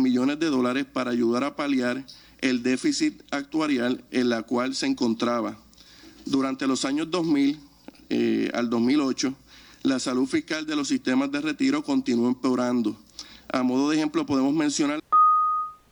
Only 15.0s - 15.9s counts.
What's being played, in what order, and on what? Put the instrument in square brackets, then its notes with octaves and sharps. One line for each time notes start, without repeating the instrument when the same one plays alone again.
[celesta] D#6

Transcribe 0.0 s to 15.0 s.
millones de dólares para ayudar a paliar el déficit actuarial en la cual se encontraba. Durante los años 2000 eh, al 2008, la salud fiscal de los sistemas de retiro continuó empeorando. A modo de ejemplo, podemos mencionar